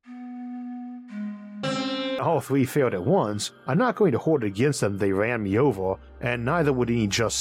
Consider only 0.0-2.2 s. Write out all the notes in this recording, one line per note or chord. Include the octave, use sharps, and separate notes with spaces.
B3
G#3
C4 C#4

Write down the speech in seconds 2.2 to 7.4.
all three failed at once, I'm not going to hold it against them they ran me over, and neither would any just